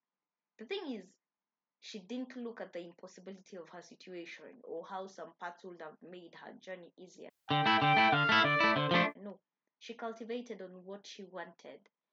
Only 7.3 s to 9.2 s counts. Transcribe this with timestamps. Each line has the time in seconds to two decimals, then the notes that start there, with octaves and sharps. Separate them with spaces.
7.50 D3 G5
7.66 A3 E4
7.82 D3 G5
7.97 A3 E4
8.12 D3 F5
8.29 A3 E4
8.44 D3 D5
8.60 A3 E4
8.76 D3 C5
8.91 F3 A3 D4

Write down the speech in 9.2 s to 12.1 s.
No, She cultivated on what she wanted.